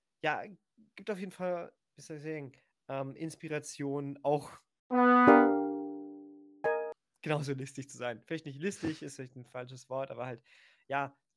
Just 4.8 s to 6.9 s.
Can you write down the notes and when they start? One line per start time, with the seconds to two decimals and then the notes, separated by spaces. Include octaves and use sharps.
4.93 B3
5.27 D4 G4 A#4 D5 F5
6.64 A#4 D#5 G#5